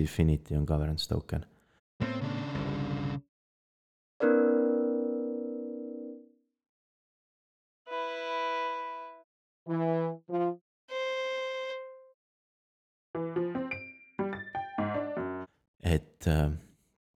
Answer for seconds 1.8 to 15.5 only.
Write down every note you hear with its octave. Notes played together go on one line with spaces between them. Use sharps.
A2 B3 C4
C#3 D4
G1 C2
B3 C#4 D#4 A#4 B4 D5
E4 B4
E3
F3
C5
E3
F3
C4
D7
G3
A6
G5
G#2
D4
F#2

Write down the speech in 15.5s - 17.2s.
et uh,